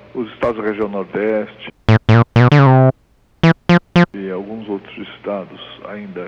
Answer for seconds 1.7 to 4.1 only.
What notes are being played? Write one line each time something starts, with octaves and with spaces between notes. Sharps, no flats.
A2
A2
A#2
A#2
B2
D3
C#3
C3
E3
F3
F3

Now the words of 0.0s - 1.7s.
os estados da região Nordeste